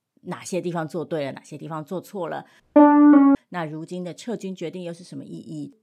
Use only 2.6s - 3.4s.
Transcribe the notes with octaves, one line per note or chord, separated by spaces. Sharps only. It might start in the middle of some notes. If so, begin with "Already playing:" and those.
D4
C#4